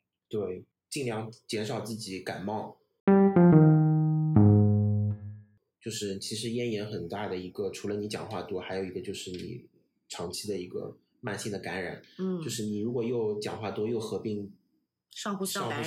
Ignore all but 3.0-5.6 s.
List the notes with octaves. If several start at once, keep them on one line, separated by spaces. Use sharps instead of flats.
G3
F3
D#3
G#2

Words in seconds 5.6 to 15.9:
就是其实咽炎很大的一个，除了你讲话多，还有一个就是你长期的一个慢性的感染。嗯，就是你如果又讲话多，又合并上呼吸道上感染。